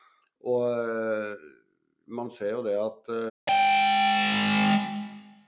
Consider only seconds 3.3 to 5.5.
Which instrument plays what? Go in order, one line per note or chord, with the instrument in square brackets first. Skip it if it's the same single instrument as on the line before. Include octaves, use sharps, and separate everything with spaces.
[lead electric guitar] G#3 G5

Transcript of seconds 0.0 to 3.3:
Og eh, man ser jo det at